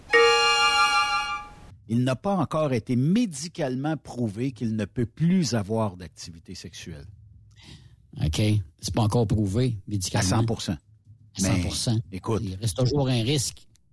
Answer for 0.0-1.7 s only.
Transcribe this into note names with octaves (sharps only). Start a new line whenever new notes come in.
A#4 G#5 D6 F6 A#6 C#7